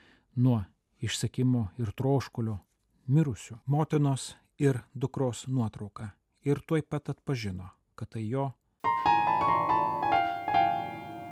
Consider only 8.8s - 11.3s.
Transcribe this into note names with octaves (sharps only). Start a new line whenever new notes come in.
A#5 C6
G#5 A#5
A5 B5
C#6
A#5 C6
A5 B5
G#5
F5 G5
G#5
F5 G5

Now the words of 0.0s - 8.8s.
Nuo išsekimo ir troškulio mirusių motinos ir dukros nuotrauką. Ir tuoj pat atpažino, kad tai jo